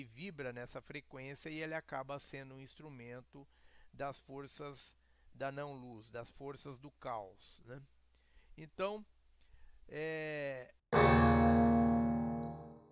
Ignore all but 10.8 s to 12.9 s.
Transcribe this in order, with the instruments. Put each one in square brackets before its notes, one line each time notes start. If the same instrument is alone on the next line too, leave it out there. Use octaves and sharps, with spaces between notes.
[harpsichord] D#2 A#2 C#3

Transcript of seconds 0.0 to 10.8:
vibra nessa frequência e ele acaba sendo um instrumento das forças da não luz, das forças do caos, né? Então, é,